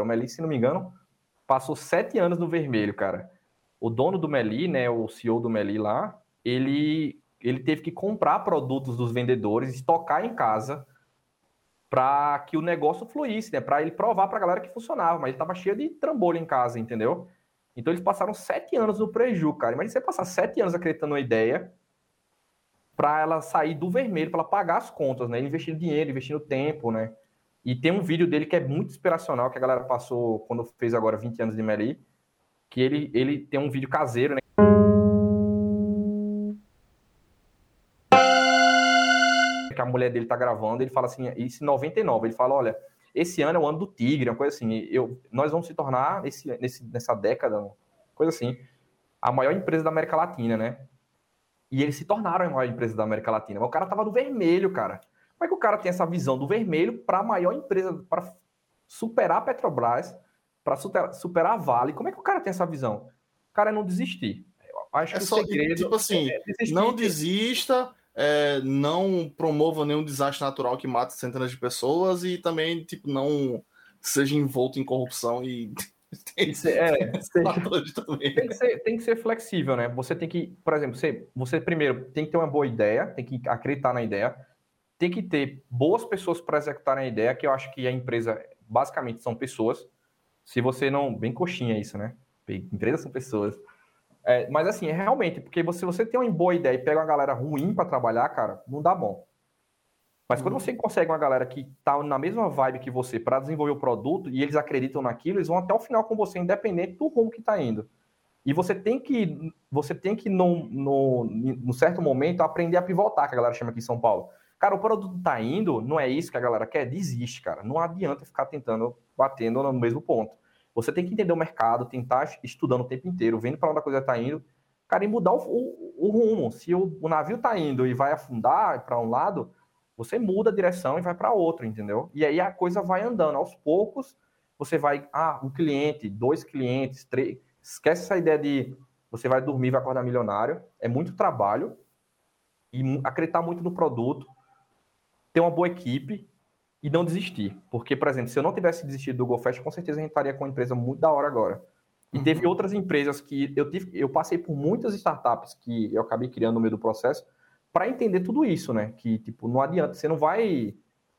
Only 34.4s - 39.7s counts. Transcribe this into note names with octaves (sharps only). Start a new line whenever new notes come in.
F2 G#2 G3 G#3
C4 F5 F#6